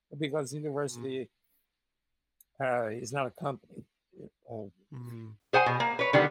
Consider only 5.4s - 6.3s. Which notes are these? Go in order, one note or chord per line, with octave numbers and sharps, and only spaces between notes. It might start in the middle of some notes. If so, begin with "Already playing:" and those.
G#4 C5 F#5 G#5
B2
A#3
B4 C#5
D3 D#3 G3 B3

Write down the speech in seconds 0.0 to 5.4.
because the university uh, is not a company, uh, Mm-hmm.